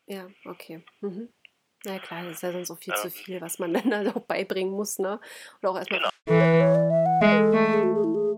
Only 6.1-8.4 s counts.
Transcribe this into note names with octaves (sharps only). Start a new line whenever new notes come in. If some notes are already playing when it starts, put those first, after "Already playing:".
E3 A4
C#5
B4
C#5
D5
E5
F#5
G#3 E5
B4
A4
A3
A4
G#4
F#4
G#4
E4
G#4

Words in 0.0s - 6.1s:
Ja, okay. Mhm. Ja klar, das ist ja sonst auch viel Ähm. zu viel, was man dann also auch beibringen muss, ne? Oder auch erstmal Genau.